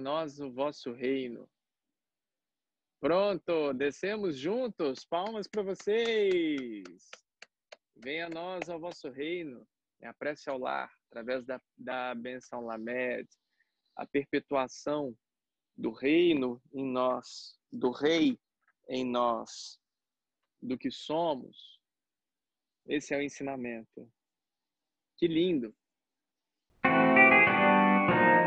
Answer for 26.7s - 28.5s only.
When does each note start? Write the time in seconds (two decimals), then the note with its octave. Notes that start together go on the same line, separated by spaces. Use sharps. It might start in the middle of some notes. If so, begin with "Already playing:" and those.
26.85 E3 A3 C4 F#4
27.16 G4
27.31 G#4
27.47 G3 B3 D4 F#4
28.08 F3 A#3 D#4